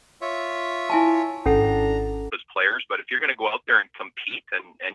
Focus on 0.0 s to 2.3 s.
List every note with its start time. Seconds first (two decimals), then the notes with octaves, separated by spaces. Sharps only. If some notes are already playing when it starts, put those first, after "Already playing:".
0.21 F4 C#5 E5
0.90 E4 G#5 A5
1.46 G#1 C#4 D4 A4 F#5 A#5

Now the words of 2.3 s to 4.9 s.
as players, but if you're going to go out there and compete and, and